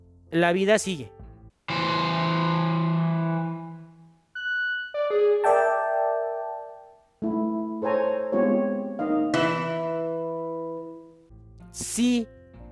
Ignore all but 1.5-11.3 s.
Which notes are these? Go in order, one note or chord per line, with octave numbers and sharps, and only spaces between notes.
E3 C5
F#6
D5
G#4
A#4 D5 E5 G5 A5
A3 E4
A4 C5 C#5 G#5 A#5
G#3 B3 C4 F4 G4 C#5
A#3 D#4 D#5 F5
E3 E4 E5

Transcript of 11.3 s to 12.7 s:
Si